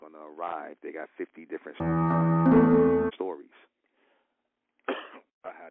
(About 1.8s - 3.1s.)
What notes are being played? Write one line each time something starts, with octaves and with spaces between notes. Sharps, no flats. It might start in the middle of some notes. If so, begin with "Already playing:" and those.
Already playing: E2
E2
C4
A3 B3